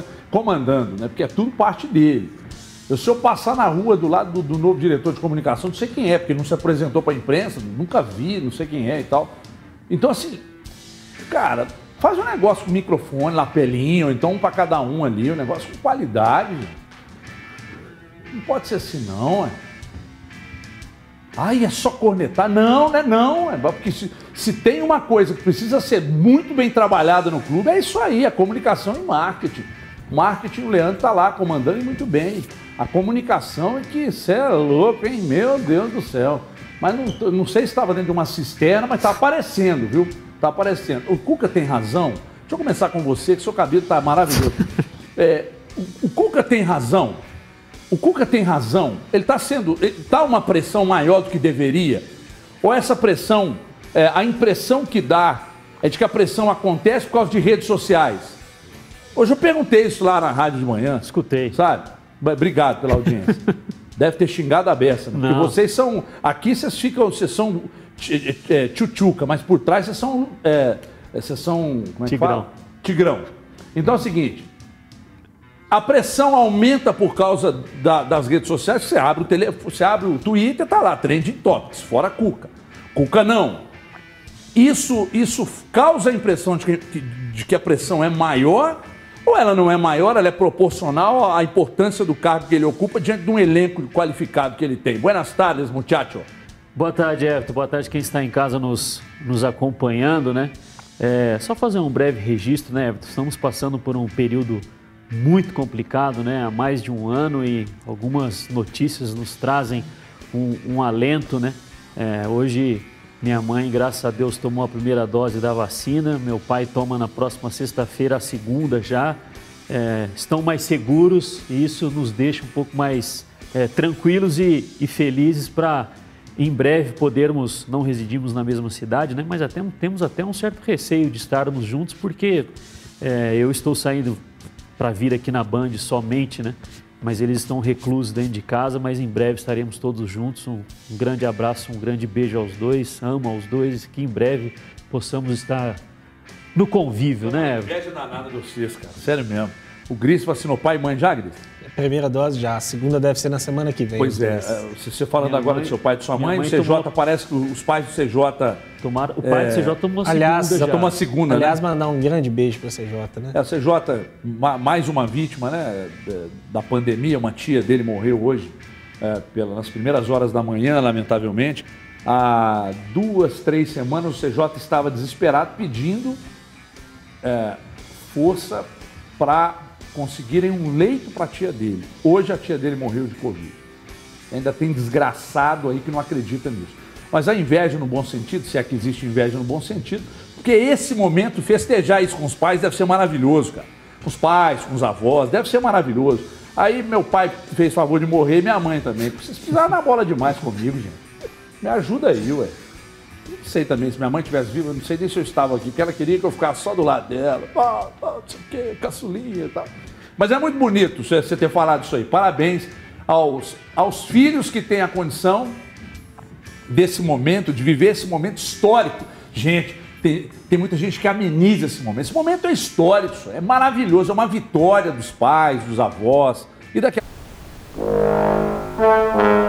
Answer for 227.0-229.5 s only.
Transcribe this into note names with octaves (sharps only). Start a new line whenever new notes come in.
G#1
A3
G#2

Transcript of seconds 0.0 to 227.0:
comandando, né? Porque é tudo parte dele. Eu, se eu passar na rua do lado do, do, novo diretor de comunicação, não sei quem é, porque não se apresentou para a imprensa, nunca vi, não sei quem é e tal. Então, assim, cara, faz um negócio com microfone, lapelinho, ou então um para cada um ali, um negócio com qualidade. Não pode ser assim, não, é. Ai, é só cornetar. Não, né? Não, é porque se, se tem uma coisa que precisa ser muito bem trabalhada no clube, é isso aí, a comunicação e marketing. Marketing, o Leandro está lá comandando muito bem. A comunicação é que você é louco, hein? Meu Deus do céu. Mas não, não sei se estava dentro de uma cisterna, mas está aparecendo, viu? Está aparecendo. O Cuca tem razão. Deixa eu começar com você, que seu cabelo está maravilhoso. É, o, o Cuca tem razão. O Cuca tem razão. Ele está sendo. Está uma pressão maior do que deveria? Ou essa pressão, é, a impressão que dá é de que a pressão acontece por causa de redes sociais? Hoje eu perguntei isso lá na rádio de manhã. Escutei. Sabe? Obrigado pela audiência. Deve ter xingado a beça, né? Porque vocês são. Aqui vocês ficam. Vocês são é, tchutchuca, mas por trás vocês são. É, vocês são. Como é que Tigrão. fala? Tigrão. Então é o seguinte. A pressão aumenta por causa da, das redes sociais. Você abre o tele, você abre o Twitter, tá lá, trending topics, fora Cuca. Cuca não. Isso, isso causa a impressão de que, de que a pressão é maior ou ela não é maior, ela é proporcional à importância do cargo que ele ocupa diante de um elenco qualificado que ele tem. Buenas tardes, muchacho. Boa tarde, Everton. Boa tarde quem está em casa nos, nos acompanhando, né? É, só fazer um breve registro, né, Everton? Estamos passando por um período muito complicado, né? Há mais de um ano e algumas notícias nos trazem um, um alento, né? É, hoje minha mãe, graças a Deus, tomou a primeira dose da vacina. Meu pai toma na próxima sexta-feira a segunda já. É, estão mais seguros e isso nos deixa um pouco mais é, tranquilos e, e felizes para em breve podermos, não residimos na mesma cidade, né? mas até, temos até um certo receio de estarmos juntos, porque é, eu estou saindo para vir aqui na Band somente, né? mas eles estão reclusos dentro de casa, mas em breve estaremos todos juntos. Um, um grande abraço, um grande beijo aos dois, amo aos dois, que em breve possamos estar no convívio, né? Inveja danada de vocês, cara, sério mesmo. O Gris vacinou pai e mãe já, Gris? Primeira dose já, a segunda deve ser na semana que vem. Pois é, você falando minha agora mãe, do seu pai e de sua mãe, mãe o CJ tomou... parece que os pais do CJ. Tomaram, o pai é... do CJ tomou a aliás, segunda. Já, já tomou a segunda, Aliás, né? mandar um grande beijo para o CJ, né? É, o CJ, mais uma vítima né, da pandemia, uma tia dele morreu hoje, é, pelas, nas primeiras horas da manhã, lamentavelmente. Há duas, três semanas o CJ estava desesperado pedindo é, força para conseguirem um leito para a tia dele. Hoje a tia dele morreu de Covid. Ainda tem desgraçado aí que não acredita nisso. Mas a inveja no bom sentido, se é que existe inveja no bom sentido, porque esse momento, festejar isso com os pais deve ser maravilhoso, cara. Com os pais, com os avós, deve ser maravilhoso. Aí meu pai fez favor de morrer minha mãe também. Vocês pisaram na bola demais comigo, gente. Me ajuda aí, ué. Não sei também, se minha mãe tivesse viva, não sei nem se eu estava aqui, porque ela queria que eu ficasse só do lado dela. Pá, pá, não sei o quê, caçulinha e tal. Mas é muito bonito você ter falado isso aí. Parabéns aos, aos filhos que têm a condição desse momento, de viver esse momento histórico. Gente, tem, tem muita gente que ameniza esse momento. Esse momento é histórico, é maravilhoso, é uma vitória dos pais, dos avós e daqui